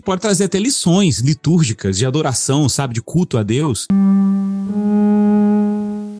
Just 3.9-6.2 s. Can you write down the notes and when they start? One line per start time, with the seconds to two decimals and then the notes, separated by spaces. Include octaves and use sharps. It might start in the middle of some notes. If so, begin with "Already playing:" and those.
Already playing: G3
4.70 G#3